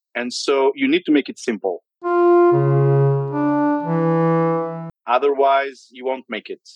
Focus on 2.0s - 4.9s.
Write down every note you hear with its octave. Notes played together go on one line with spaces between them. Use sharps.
F4
C#3
D4
E3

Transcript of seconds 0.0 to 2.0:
And so you need to make it simple.